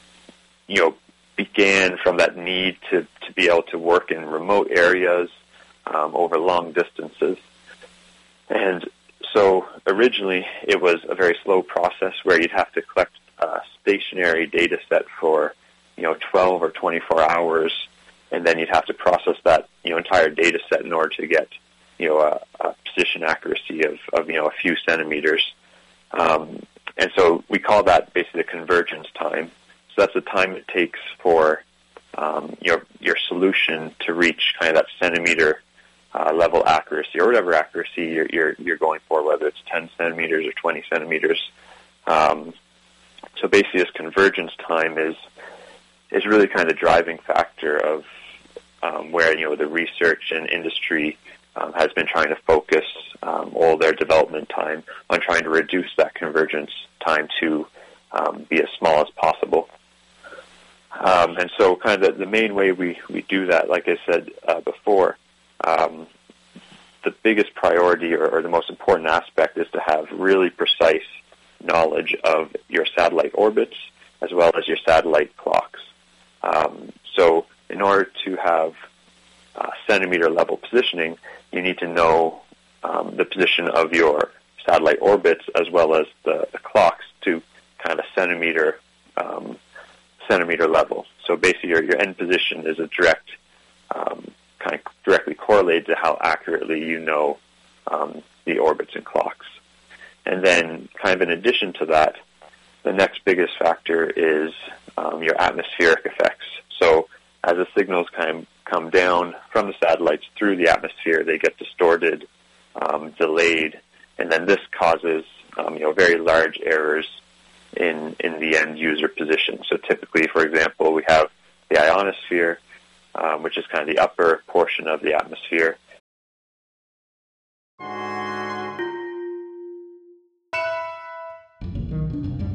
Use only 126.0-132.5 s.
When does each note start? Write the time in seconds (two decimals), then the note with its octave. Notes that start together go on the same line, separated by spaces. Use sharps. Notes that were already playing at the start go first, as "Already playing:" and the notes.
127.80 G#2 D3 F#4 G#5 C6
128.79 F4
130.53 E5 B5 F#6 C#7 E7
131.61 A1 F2
131.75 F#1 E2 A#2 C#3
131.89 B1 D#3
132.10 B2 D4
132.23 G1 E2 G2 C3
132.39 A#1 F2 G#2 G3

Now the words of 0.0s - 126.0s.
you know, began from that need to, to be able to work in remote areas um, over long distances. And so originally it was a very slow process where you'd have to collect a stationary data set for, you know, 12 or 24 hours, and then you'd have to process that, you know, entire data set in order to get, you know, a, a position accuracy of, of, you know, a few centimeters. Um, and so we call that basically the convergence time. So that's the time it takes for um, your your solution to reach kind of that centimeter uh, level accuracy or whatever accuracy you're, you're, you're going for, whether it's 10 centimeters or 20 centimeters. Um, so basically, this convergence time is is really kind of the driving factor of um, where you know the research and industry um, has been trying to focus um, all their development time on trying to reduce that convergence time to um, be as small as possible. Um, and so, kind of the, the, main way we, we do that, like I said uh, before, um, the biggest priority or, or, the most important aspect is to have really precise knowledge of your satellite orbits as well as your satellite clocks. Um, so, in order to have uh, centimeter level positioning, you need to know um, the position of your satellite orbits as well as the, the clocks to kind of centimeter um, centimeter level. So basically, your, your end position is a direct um, kind of directly correlated to how accurately you know um, the orbits and clocks. And then, kind of in addition to that, the next biggest factor is um, your atmospheric effects. So as the signals of come down from the satellites through the atmosphere, they get distorted, um, delayed, and then this causes um, you know very large errors in in the end user position. So typically, for example, we have the ionosphere, um, which is kind of the upper portion of the atmosphere,